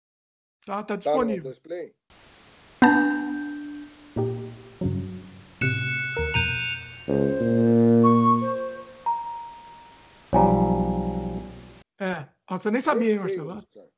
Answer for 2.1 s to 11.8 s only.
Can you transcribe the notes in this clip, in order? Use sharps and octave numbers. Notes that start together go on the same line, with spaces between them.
B3 D4 A5 G6
A#2 D#4 G4
G2 C#3 F#3
A2 C3 F#6 C#7 E7
D#2 A#4 E6
F2 B2 A#5 G6 D#7 F7
C#2 C5
A#2
C#6
C5
A#5
B1 F3 G3 C#5 G#5 A#5